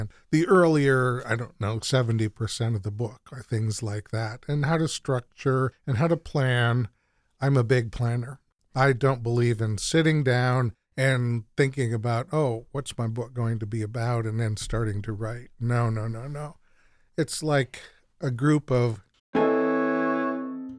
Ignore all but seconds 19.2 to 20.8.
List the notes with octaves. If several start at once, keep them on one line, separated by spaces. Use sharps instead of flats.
E3 C4 A4 C#5 D#5 G#5